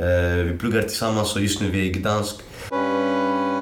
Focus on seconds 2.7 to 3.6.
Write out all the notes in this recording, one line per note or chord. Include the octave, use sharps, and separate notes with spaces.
G2 C#4 B4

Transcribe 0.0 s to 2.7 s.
Eh, vi pluggar tillsammans och just nu vi är i Gdansk.